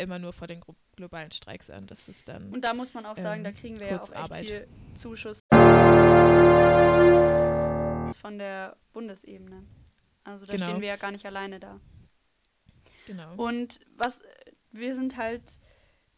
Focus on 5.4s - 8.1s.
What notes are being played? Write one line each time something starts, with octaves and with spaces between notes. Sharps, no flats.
D#1 F4 D5